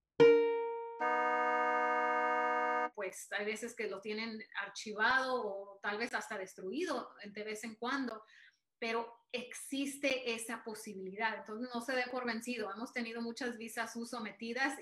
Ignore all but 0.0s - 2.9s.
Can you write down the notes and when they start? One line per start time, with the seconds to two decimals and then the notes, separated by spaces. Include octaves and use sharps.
0.20 A#4
1.00 B3 D#4